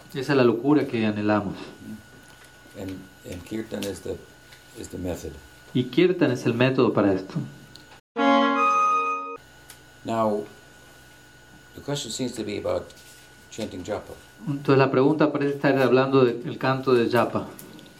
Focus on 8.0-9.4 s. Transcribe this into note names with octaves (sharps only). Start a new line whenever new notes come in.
A#3 C#4 C6
A#4 D#6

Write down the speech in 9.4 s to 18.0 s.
Now, the question seems to be about chanting japa. Entonces la pregunta parece estar hablando del canto de japa.